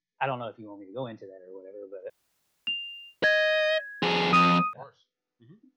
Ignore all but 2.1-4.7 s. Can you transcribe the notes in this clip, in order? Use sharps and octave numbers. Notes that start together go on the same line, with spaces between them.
F7
D#5 G#6
F2 G#4
F2 D#6 D#7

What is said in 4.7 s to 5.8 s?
uh, course. Mhm.